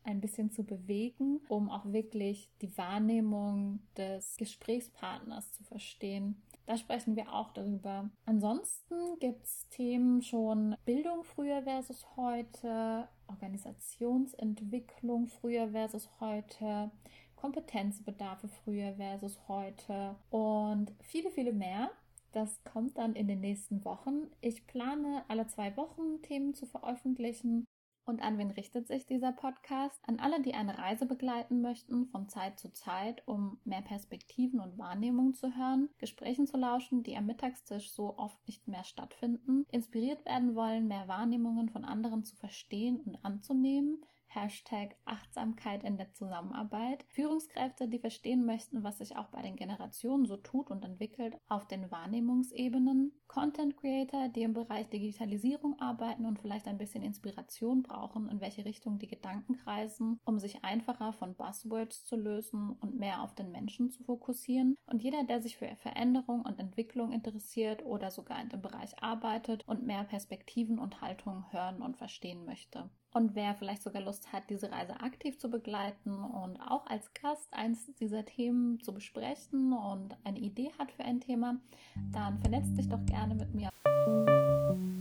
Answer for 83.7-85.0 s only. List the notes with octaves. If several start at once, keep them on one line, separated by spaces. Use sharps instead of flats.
C#3 D5
A3
C#3 D5
C#2
F#3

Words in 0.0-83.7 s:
ein bisschen zu bewegen, um auch wirklich die Wahrnehmung des Gesprächspartners zu verstehen. Da sprechen wir auch darüber. Ansonsten gibt's Themen schon Bildung früher versus heute, Organisationsentwicklung früher versus heute, Kompetenzbedarfe früher versus heute und viele, viele mehr. Das kommt dann in den nächsten Wochen. Ich plane alle zwei Wochen Themen zu veröffentlichen Und an wen richtet sich dieser Podcast? An alle, die eine Reise begleiten möchten, von Zeit zu Zeit, um mehr Perspektiven und Wahrnehmungen zu hören, Gesprächen zu lauschen, die am Mittagstisch so oft nicht mehr stattfinden, inspiriert werden wollen, mehr Wahrnehmungen von anderen zu verstehen und anzunehmen, Hashtag Achtsamkeit in der Zusammenarbeit. Führungskräfte, die verstehen möchten, was sich auch bei den Generationen so tut und entwickelt auf den Wahrnehmungsebenen. Content Creator, die im Bereich Digitalisierung arbeiten und vielleicht ein bisschen Inspiration brauchen, in welche Richtung die Gedanken kreisen, um sich einfacher von Buzzwords zu lösen und mehr auf den Menschen zu fokussieren. Und jeder, der sich für Veränderung und Entwicklung interessiert oder sogar in dem Bereich arbeitet und mehr Perspektiven und Haltungen hören und verstehen möchte. Und wer vielleicht sogar Lust hat, diese Reise aktiv zu begleiten und auch als Gast eins dieser Themen zu besprechen und eine Idee hat für ein Thema, dann vernetzt dich doch gerne mit mir